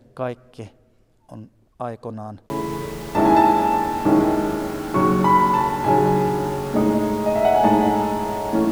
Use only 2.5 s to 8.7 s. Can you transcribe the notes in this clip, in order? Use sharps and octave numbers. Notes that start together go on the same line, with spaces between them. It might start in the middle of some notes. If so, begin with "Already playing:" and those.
Already playing: C#3 E3 A3 C#4 B5
D#2 D#3 G#3 C#4 E4 A5
G#5
A5
D#2 D#3 G#3 C#4 E4
D#2 C#3 F#3 C#6
B5
A5
D#2 C#3 F#3 G#5
A2 G#3 D#4
D#5
E5
F#5
G#5
A2 G#3 D#4 A5
A2 E3 A3 C#4